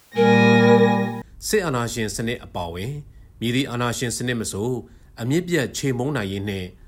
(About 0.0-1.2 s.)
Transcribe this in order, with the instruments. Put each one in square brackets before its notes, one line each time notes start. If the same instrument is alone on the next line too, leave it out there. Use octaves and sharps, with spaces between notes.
[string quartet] A#2 G#5 A#6 [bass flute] G3 [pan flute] A#4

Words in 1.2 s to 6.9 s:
စစ်အာဏာရှင်စနစ်အပါအဝင်မြည်သည့်အာဏာရှင်စနစ်မဆိုအမြင့်ပြတ်ချိန်မုံနိုင်ရေးနှင့်